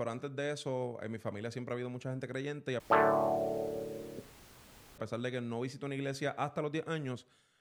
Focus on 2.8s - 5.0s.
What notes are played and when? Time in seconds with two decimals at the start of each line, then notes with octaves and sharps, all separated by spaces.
2.90 F#2 A2 D3 A3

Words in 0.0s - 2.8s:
pero antes de eso, en mi familia siempre ha habido mucha gente creyente y a